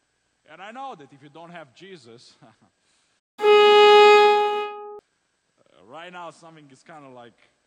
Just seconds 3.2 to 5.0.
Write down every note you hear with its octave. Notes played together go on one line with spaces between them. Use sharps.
G#4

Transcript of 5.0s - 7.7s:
right now something is kind of like